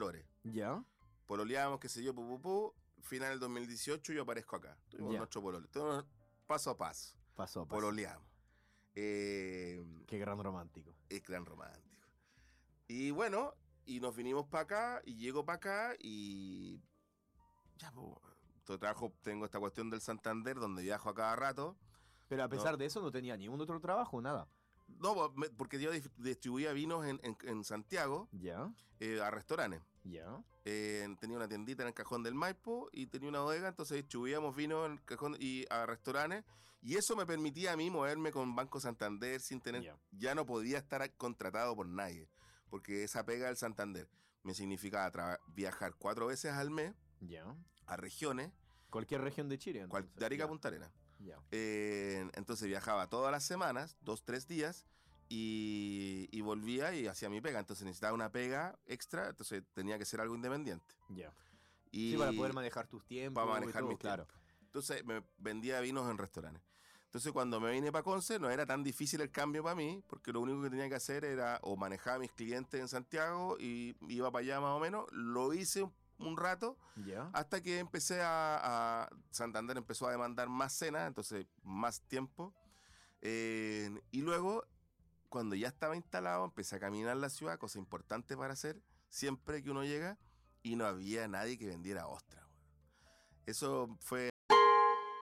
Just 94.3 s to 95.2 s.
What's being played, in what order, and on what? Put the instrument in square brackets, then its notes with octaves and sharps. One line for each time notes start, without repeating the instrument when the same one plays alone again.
[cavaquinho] G#4 A#4 G#5 C6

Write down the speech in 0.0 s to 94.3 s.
Lore. Ya. Pololeamos, qué sé yo, pu, pu, pu. Final del 2018 yo aparezco acá. Tuvimos nuestro polole. Paso a paso. Pasó, pasó. Pololeamos. Eh, Qué gran romántico. es gran romántico. Y bueno, y nos vinimos para acá, y llego para acá, y ya, pues, trabajo, tengo esta cuestión del Santander, donde viajo a cada rato. Pero a pesar de eso no tenía ni un otro trabajo, nada. No, porque yo distribuía vinos en, en- en Santiago Ya. eh, a restaurantes. Ya. Eh, tenía una tiendita en el cajón del Maipo y tenía una bodega, entonces distribuíamos vino en el cajón y a restaurantes. Y eso me permitía a mí moverme con Banco Santander sin tener. Ya. Ya no podía estar contratado por nadie, porque esa pega del Santander me significaba viajar cuatro veces al mes Ya. a regiones, Cualquier región de Chile. entonces. de Arica a. Punta Arenas. Ya. Eh, entonces viajaba todas las semanas, dos, tres días, y, y volvía y hacía mi pega. Entonces necesitaba una pega extra, entonces tenía que ser algo independiente. Ya. Y Sí, para poder manejar tus tiempos. para y manejar todo, mis claro. Entonces me vendía vinos en restaurantes. Entonces cuando me vine para Conce no era tan difícil el cambio para mí, porque lo único que tenía que hacer era o manejar a mis clientes en Santiago y iba para allá más o menos. Lo hice un, rato hasta que empecé a, a- Santander empezó a demandar más cenas, entonces más tiempo. Eh, y luego, cuando ya estaba instalado, empecé a caminar la ciudad, cosa importante para hacer, siempre que uno llega, y no había nadie que vendiera ostra. weón. Eso fue